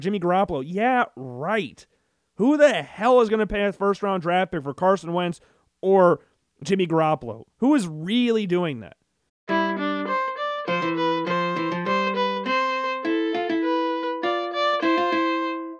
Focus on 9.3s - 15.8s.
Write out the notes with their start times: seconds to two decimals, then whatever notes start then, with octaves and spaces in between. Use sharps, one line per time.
9.49 G3 E4
9.79 D4
10.08 C5
10.38 D5
10.67 F3 C5
10.82 E3
10.97 B4
11.27 F3 C5
11.56 E3
11.72 F3
11.86 G3 C5
12.16 B4
12.46 C4 C5
13.05 E4 A4
13.34 F4
13.50 E4
13.64 B4
14.23 F4 D5
14.53 D5
14.82 E4 C5
14.98 F4
15.12 E4